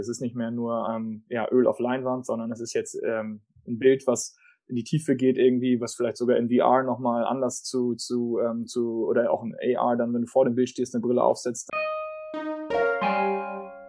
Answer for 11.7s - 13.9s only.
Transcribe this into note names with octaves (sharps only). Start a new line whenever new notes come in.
D#5
D#4
A#4 C#5 F5
G3 G5 G#5 C6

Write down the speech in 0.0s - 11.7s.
Es ist nicht mehr nur ähm, ja, Öl auf Leinwand, sondern es ist jetzt ähm, ein Bild, was in die Tiefe geht irgendwie, was vielleicht sogar in VR nochmal anders zu, zu, ähm, zu, oder auch in AR dann, wenn du vor dem Bild stehst, eine Brille aufsetzt,